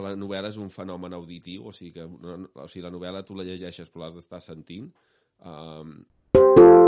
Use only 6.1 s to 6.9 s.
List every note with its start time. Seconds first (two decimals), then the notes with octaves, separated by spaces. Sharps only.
6.35 G4 C5
6.57 F4 A4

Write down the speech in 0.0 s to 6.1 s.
la novel·la és un fenomen auditiu, o sigui, que o sigui, la novel·la tu la llegeixes però l'has d'estar sentint, um,